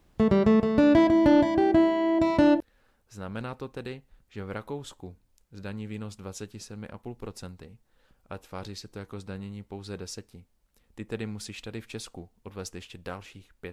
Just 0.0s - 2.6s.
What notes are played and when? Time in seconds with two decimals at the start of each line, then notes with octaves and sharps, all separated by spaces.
0.20 A3
0.31 G3
0.46 A3
0.63 A3
0.78 D4
0.95 E4
1.10 E4
1.26 D4
1.42 E4
1.58 G4
1.74 E4
2.22 E4
2.39 D4